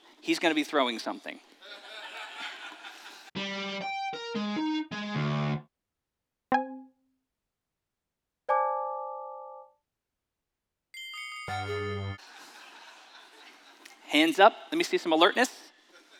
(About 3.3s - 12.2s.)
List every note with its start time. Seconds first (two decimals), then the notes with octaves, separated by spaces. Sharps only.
3.37 G3
3.82 G5
4.14 A#4
4.35 G#3
4.56 D#4
4.92 G#3
5.15 D2
6.52 C4 G#5
8.49 C5 D5 G#5 A5 D6
10.94 C7 G7
11.14 D#6 C7 C#7
11.32 D#6 C#7
11.48 G2 F#5 F6 A6
11.67 G#4